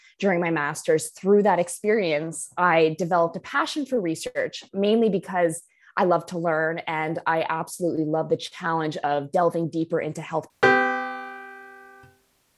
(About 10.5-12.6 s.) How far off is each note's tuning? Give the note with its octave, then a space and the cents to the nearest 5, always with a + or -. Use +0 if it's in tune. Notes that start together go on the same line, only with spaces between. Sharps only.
B3 +45 G4 +0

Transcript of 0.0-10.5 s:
during my master's, through that experience, I developed a passion for research, mainly because I love to learn and I absolutely love the challenge of delving deeper into health